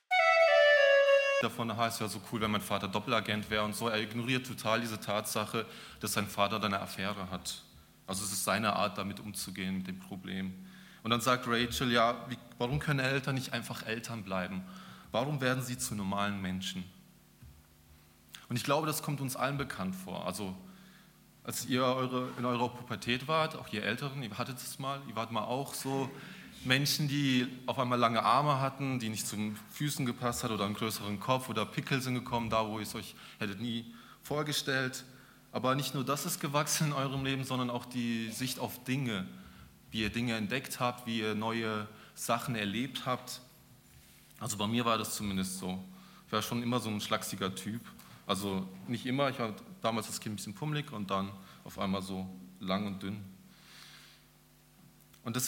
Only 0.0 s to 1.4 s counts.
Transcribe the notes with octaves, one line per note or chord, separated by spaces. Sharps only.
F#5
E5
E5
D5
C#5
C#5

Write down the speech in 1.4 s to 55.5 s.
davon, aha, es wäre so cool, wenn mein Vater Doppelagent wäre und so. Er ignoriert total diese Tatsache, dass sein Vater eine Affäre hat. Also es ist seine Art, damit umzugehen, mit dem Problem. Und dann sagt Rachel, ja, wie, warum können Eltern nicht einfach Eltern bleiben? Warum werden sie zu normalen Menschen? Und ich glaube, das kommt uns allen bekannt vor. Also als ihr eure, in eurer Pubertät wart, auch ihr Älteren, ihr hattet es mal, ihr wart mal auch so Menschen, die auf einmal lange Arme hatten, die nicht zu den Füßen gepasst hat oder einen größeren Kopf oder Pickel sind gekommen, da wo ihr es euch hättet nie vorgestellt. Aber nicht nur das ist gewachsen in eurem Leben, sondern auch die Sicht auf Dinge, wie ihr Dinge entdeckt habt, wie ihr neue Sachen erlebt habt. Also bei mir war das zumindest so. Ich war schon immer so ein schlachsiger Typ. Also nicht immer, ich war damals als Kind ein bisschen pummelig und dann auf einmal so lang und dünn. Und das